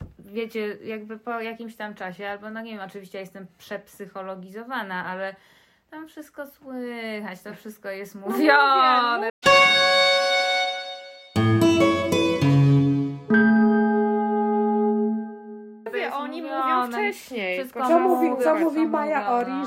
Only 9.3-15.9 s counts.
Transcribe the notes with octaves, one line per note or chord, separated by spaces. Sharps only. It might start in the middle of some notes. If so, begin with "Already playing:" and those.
C#5 F#5
A2
E4
C#5
B4
C#3
A3 G#4 G6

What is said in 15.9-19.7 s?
mówię, jest oni mówione. mówią wcześniej. Wszystko Co mówią, mówi, co mówi Maja Ori, no.